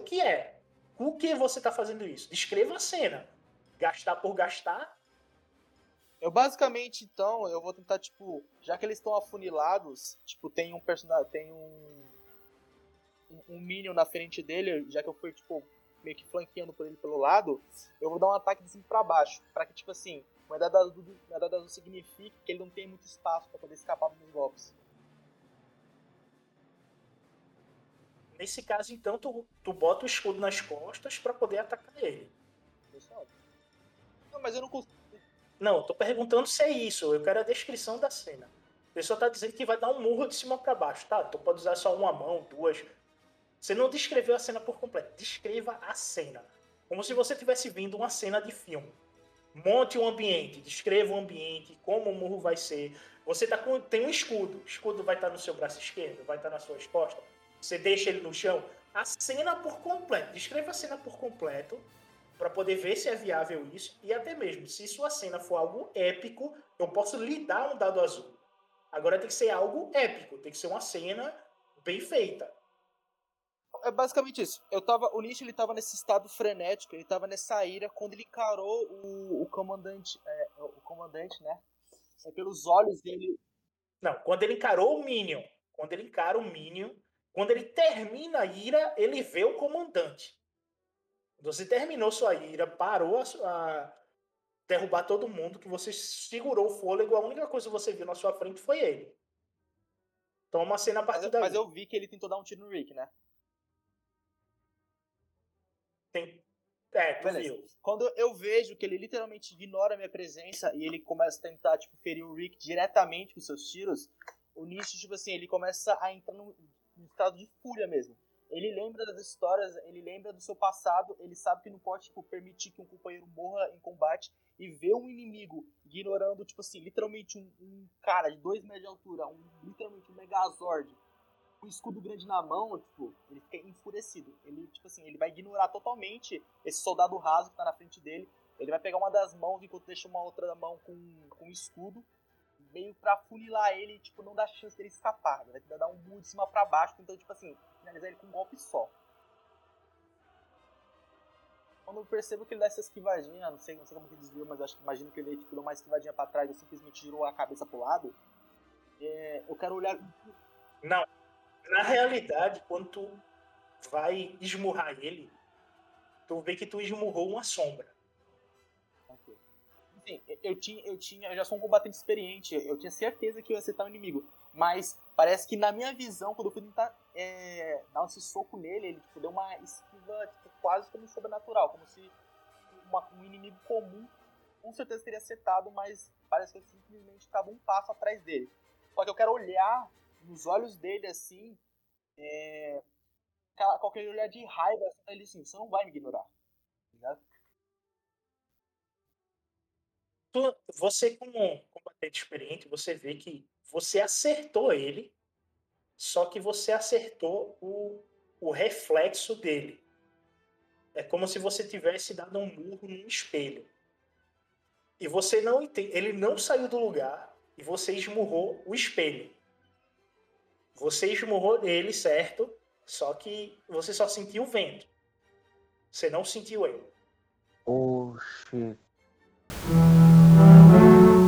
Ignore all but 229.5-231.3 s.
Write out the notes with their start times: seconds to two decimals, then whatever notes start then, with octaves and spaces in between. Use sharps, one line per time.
229.65 E2 B2 E3
230.35 E3 G3
230.70 F#3 A3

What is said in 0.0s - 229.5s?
que é. O que você está fazendo isso? Descreva a cena. Gastar por gastar. Eu basicamente, então, eu vou tentar, tipo, já que eles estão afunilados, tipo, tem um personagem. Tem um. Um, um Minion na frente dele, já que eu fui, tipo, meio que flanqueando por ele pelo lado, eu vou dar um ataque de cima pra baixo. Pra que, tipo assim, o medalha azul, medalha azul signifique que ele não tem muito espaço para poder escapar dos golpes. Nesse caso, então, tu, tu bota o escudo nas costas para poder atacar ele. Pessoal. Não, mas eu não consigo. Não, tô perguntando se é isso. Eu quero a descrição da cena. A pessoa tá dizendo que vai dar um murro de cima para baixo, tá? Tu pode usar só uma mão, duas. Você não descreveu a cena por completo. Descreva a cena. Como se você tivesse vindo uma cena de filme. Monte um ambiente, descreva o ambiente, como o murro vai ser. Você tá com, tem um escudo. O escudo vai estar no seu braço esquerdo, vai estar nas suas costas. Você deixa ele no chão. A cena por completo. Descreva a cena por completo para poder ver se é viável isso. E até mesmo, se sua cena for algo épico, eu posso lhe dar um dado azul. Agora tem que ser algo épico. Tem que ser uma cena bem feita é basicamente isso. Eu tava, o Nietzsche ele tava nesse estado frenético, ele tava nessa ira quando ele encarou o, o comandante, é, o comandante, né? É pelos olhos dele. Não, quando ele encarou o Minion, quando ele encara o Minion, quando ele termina a ira, ele vê o comandante. Você terminou sua ira, parou a, a derrubar todo mundo, que você segurou o fôlego, a única coisa que você viu na sua frente foi ele. Então uma cena a partir mas, daí. Mas eu vi que ele tentou dar um tiro no Rick, né? Tem. É, tu Beleza. viu. Quando eu vejo que ele literalmente ignora a minha presença e ele começa a tentar, tipo, ferir o Rick diretamente com seus tiros, o Nietzsche, tipo assim, ele começa a entrar num, estado de fúria mesmo. Ele lembra das histórias, ele lembra do seu passado, ele sabe que não pode, tipo, permitir que um companheiro morra em combate e ver um inimigo ignorando, tipo assim, literalmente um, um cara de 2 metros de altura, um, literalmente um Megazord, o escudo grande na mão, tipo, ele fica enfurecido. Ele, tipo assim, ele vai ignorar totalmente esse soldado raso que tá na frente dele. Ele vai pegar uma das mãos enquanto deixa uma outra mão com, com escudo, meio pra funilar ele tipo, não dar chance dele escapar. Ele vai dar um burro de cima pra baixo, então, tipo assim, finalizar ele com um golpe só. Quando eu percebo que ele dá essa esquivadinha, não sei, não sei como que desviou, mas acho que imagino que ele tipo, deu uma esquivadinha pra trás e simplesmente girou a cabeça pro lado. É, eu quero olhar. Não, na realidade, quando tu vai esmurrar ele, tu vê que tu esmurrou uma sombra. Eu tinha, eu tinha, eu já sou um combatente experiente, eu tinha certeza que ia acertar o inimigo. Mas parece que na minha visão, quando eu fui tentar é, dar esse soco nele, ele tipo, deu uma esquiva tipo, quase como sobrenatural, como se uma, um inimigo comum com certeza teria acertado, mas parece que eu simplesmente estava um passo atrás dele. Só que eu quero olhar nos olhos dele, assim, é, qualquer olhar de raiva, assim, ele assim, você não vai me ignorar. Tu- Você, como combatente experiente, você vê que você acertou ele, só que você acertou o, o reflexo dele. É como se você tivesse dado um murro num espelho. E você não entende. Ele não saiu do lugar e você esmurrou o espelho. Você esmurrou nele, certo? Só que você só sentiu o vento. Você não sentiu ele. Oxi.